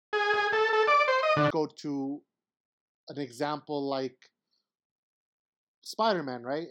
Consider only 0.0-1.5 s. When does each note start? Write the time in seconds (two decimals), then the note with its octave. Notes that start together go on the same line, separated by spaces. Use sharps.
0.13 G#4
0.34 G#4
0.53 A4
0.73 A4
0.88 D5
1.08 C5
1.23 D#5
1.36 D3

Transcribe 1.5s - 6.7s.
go to an example like Spider-Man, right?